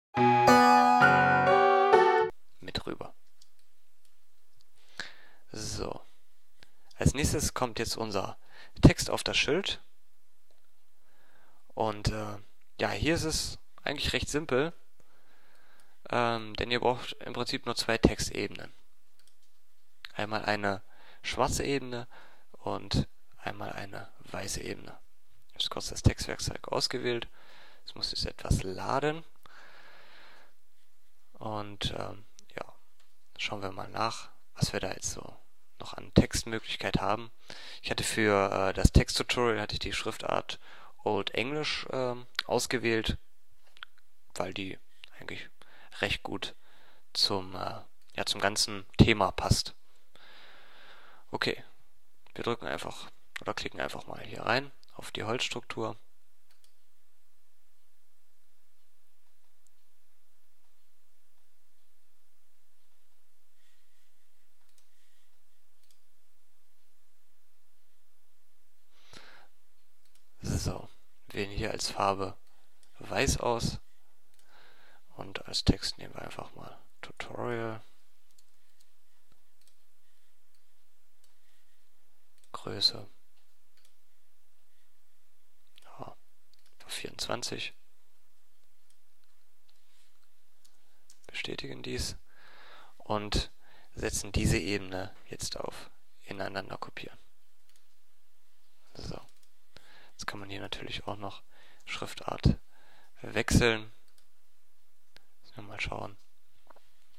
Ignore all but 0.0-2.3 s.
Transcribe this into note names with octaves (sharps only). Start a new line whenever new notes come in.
B2 G#5
B3 D5
F#1 F6 F#6
G4 C#5
F#4 A4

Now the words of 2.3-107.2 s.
mit rüber. So. Als nächstes kommt jetzt unser Text auf das Schild. Und äh, ja, hier ist es eigentlich recht simpel ähm, denn ihr braucht im Prinzip nur zwei Textebenen. Einmal eine schwarze Ebene und einmal eine weiße Ebene. Ich habe kurz das Textwerkzeug ausgewählt. Es muss jetzt etwas laden. Und ähm, ja, schauen wir mal nach, was wir da jetzt so noch an Textmöglichkeit haben. Ich hatte für äh, das Texttutorial hatte ich die Schriftart Old English äh, ausgewählt, weil die eigentlich recht gut zum, äh, ja, zum ganzen Thema passt. Okay, wir drücken einfach oder klicken einfach mal hier rein auf die Holzstruktur. So, wählen hier als Farbe weiß aus und als Text nehmen wir einfach mal Tutorial. Größe. Ja, 24. Bestätigen dies und setzen diese Ebene jetzt auf ineinander kopieren. So. Jetzt kann man hier natürlich auch noch Schriftart wechseln. Mal schauen.